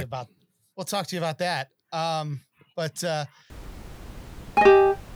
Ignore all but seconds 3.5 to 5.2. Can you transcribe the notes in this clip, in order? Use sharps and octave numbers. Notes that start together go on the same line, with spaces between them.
G4 D#5 G#5